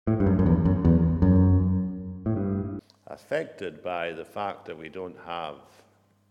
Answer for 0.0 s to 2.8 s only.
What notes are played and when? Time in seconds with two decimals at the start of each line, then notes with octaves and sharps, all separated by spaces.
0.07 A2
0.20 G2
0.26 F#2
0.39 F#2
0.46 E2
0.65 F#2
0.85 E2
1.22 F#2
2.26 A2
2.36 G2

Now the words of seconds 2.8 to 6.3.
affected by the fact that we don't have